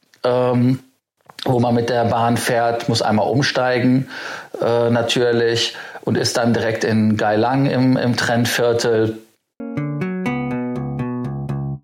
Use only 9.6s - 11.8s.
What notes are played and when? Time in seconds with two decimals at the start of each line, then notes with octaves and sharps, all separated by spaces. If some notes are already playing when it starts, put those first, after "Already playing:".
Already playing: A#3 C#4
9.77 D3
10.01 F#3
10.26 C#2 B3
10.51 B2
10.76 C#2
10.99 B2
11.24 C#2
11.49 C#2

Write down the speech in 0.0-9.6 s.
Ähm, wo man mit der Bahn fährt, muss einmal umsteigen äh, natürlich und ist dann direkt in Gailang im, im Trendviertel